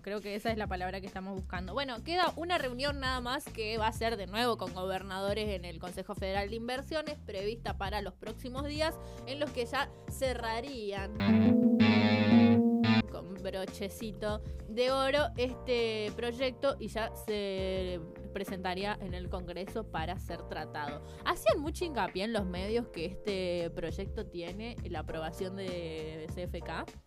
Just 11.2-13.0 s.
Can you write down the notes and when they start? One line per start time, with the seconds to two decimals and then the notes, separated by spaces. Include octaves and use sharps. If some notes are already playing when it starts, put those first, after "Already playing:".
Already playing: G2
11.28 A3
11.46 B3
11.63 A#3
11.80 G#2 A3
12.32 A#3
12.84 A2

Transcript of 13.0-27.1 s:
con brochecito de oro este proyecto y ya se presentaría en el Congreso para ser tratado. Hacían mucho hincapié en los medios que este proyecto tiene la aprobación de CFK.